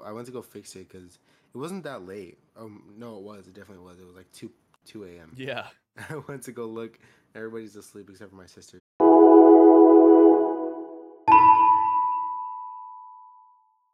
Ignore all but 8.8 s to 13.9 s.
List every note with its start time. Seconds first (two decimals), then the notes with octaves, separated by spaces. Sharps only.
9.00 E4 F#4 G#4 B4
11.28 A5 B5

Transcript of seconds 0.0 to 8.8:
I went to go fix it because it wasn't that late. Um, no, it was. It definitely was. It was like two 2 a.m. Yeah. I went to go look. Everybody's asleep except for my sister.